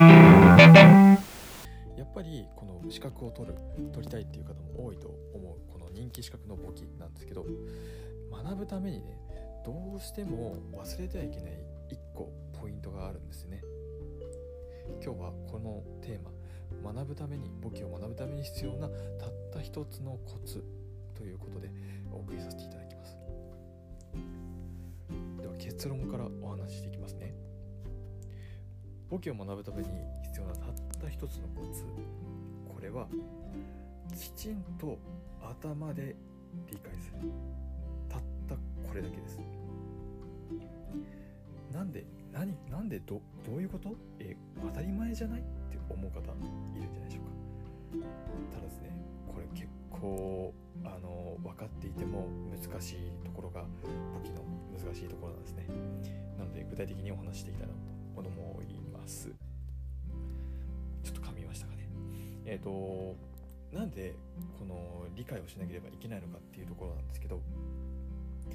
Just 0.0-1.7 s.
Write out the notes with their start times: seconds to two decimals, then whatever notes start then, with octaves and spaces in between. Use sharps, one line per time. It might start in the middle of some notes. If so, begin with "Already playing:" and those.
Already playing: E3
0.08 G3
0.25 F2
0.42 F2
0.58 E3 D5
0.74 G3 D5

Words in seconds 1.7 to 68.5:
やっぱりこの資格を取る取りたいっていう方も多いと思うこの人気資格の簿記なんですけど学ぶためにねどうしても忘れてはいけない 1個ポイントがあるんですね。今日はこのテーマ学ぶために簿記を学ぶために必要なたった一つのコツということでお送りさせていただきます。では結論からお話ししていきますね。簿記を学ぶために必要なたった一つのコツ。これはきちんと頭で理解する。たったこれだけです。なんで何なんでどどういうこと？え当たり前じゃない？って思う方いるんじゃないでしょうか。ただですねこれ結構あの分かっていても難しいところが簿記の難しいところなんですね。なので具体的にお話していきたいなと思います。ちょっと噛みましたかね。えっ、ー、となんでこの理解をしなければいけないのかっていうところなんですけど